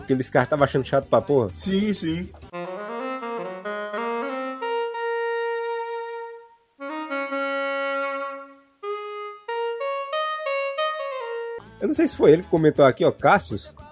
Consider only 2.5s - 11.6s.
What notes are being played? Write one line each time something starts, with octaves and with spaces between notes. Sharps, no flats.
F3
F#3
G#3
A#3
C4
A#3
F3
F#3
G#3
G#3
A#3
C#4
C4
A#4
A#4
C#4
D#4
C#4
C#4
G#4
A#4
C#5
D#5
C#5
D#5
C#5
C5
A#4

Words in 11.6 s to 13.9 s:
Eu não sei se foi ele que comentou aqui, ó, Cassius.